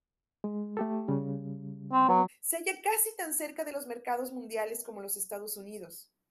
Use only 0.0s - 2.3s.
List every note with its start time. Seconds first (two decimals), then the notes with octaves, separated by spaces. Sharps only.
0.44 G#3
0.77 A3 G4 A4
1.08 C#3 G3
1.92 C4
2.09 F#3 B3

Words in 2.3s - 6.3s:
Se halla casi tan cerca de los mercados mundiales como los Estados Unidos.